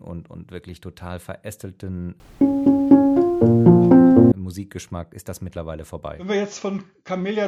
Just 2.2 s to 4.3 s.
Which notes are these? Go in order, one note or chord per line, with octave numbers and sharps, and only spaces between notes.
C#4
C#4
C#4
F4
A#2
F3
C4
A#2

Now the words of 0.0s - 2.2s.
und, und wirklich total verästelten